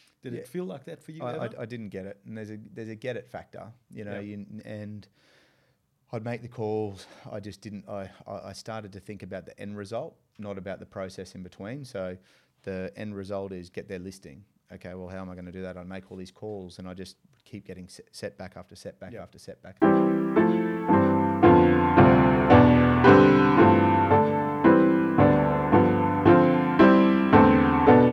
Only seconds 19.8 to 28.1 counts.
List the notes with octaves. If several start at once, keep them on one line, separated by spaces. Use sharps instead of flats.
E3 G3 C4 E4 G4
F3 A3 E4 A4
G2 E3 G3 C4
F2 D3 F3 B3 F4
D2 C3 G3 C4 F4
E2 B2 B3 D4
D3 G3 C4 G4 B4
G2 E3 A3 C4 F4
D3 A3 D4 A4
E3 G3 C4 E4 B4
D2 D3 G3 B3 D4
G2 D3 F3 B3
D3 F3 C4 F4
G3 C4 E4 G4
E2 D3 A3 C4
B2 B3 D4 A4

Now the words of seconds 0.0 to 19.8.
Did yeah. it feel like that for you? I, I, I, didn't get it, and there's a there's a get it factor, you know, yeah. you, and I'd make the calls. I just didn't. I I started to think about the end result, not about the process in between. So the end result is get their listing. Okay, well, how am I going to do that? I'd make all these calls, and I just keep getting setback after setback after setback